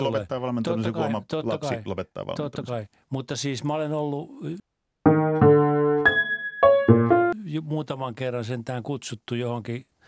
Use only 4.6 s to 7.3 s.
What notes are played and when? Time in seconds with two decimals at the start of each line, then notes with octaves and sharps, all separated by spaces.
5.06 D#3
5.41 D3
6.06 G#6
6.63 C#5
6.88 A#2
7.10 F4